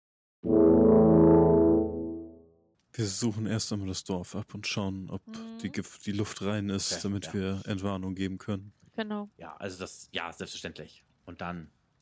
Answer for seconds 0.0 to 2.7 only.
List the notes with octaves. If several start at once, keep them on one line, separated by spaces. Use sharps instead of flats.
E2 A2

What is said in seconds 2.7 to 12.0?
Wir suchen erst einmal das Dorf ab und schauen, ob mhm. die, die, Luft rein ist, okay, damit ja. wir Entwarnung geben können. Genau. Ja, also das, ja, selbstverständlich. Und dann